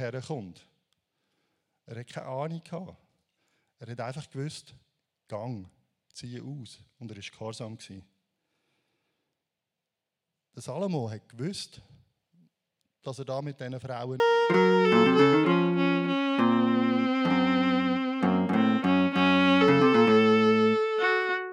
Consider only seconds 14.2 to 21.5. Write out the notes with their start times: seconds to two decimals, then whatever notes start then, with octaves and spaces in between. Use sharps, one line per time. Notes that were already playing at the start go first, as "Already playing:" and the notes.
Already playing: A#4
14.50 F3
14.53 F#3 A#4
14.85 A4
14.92 A#2
15.06 C3
15.16 C#3 A4
15.33 D#3
15.46 F3 C#4
15.76 C#4
16.07 C#4
16.39 A#2 C4
17.25 F2
17.30 F#2
18.22 F#2 A#3
18.49 F#2
18.53 A2 C4
18.84 F#2 C#4
19.15 F#2 C#4
19.61 A4
19.68 C#3
19.81 C3
19.94 A#2
20.07 A2
21.00 F#4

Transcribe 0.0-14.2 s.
herkommt. Er hat keine Ahnung gehabt. Er hat einfach gewusst, Gang, ziehe aus. Und er war gehorsam. Der Salomo hat gewusst, dass er da mit diesen Frauen